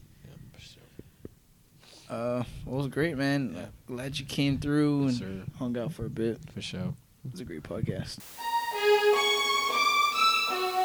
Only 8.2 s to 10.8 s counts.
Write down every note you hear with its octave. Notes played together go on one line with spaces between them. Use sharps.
A#5
G#4
C#6
D6
E6
F#4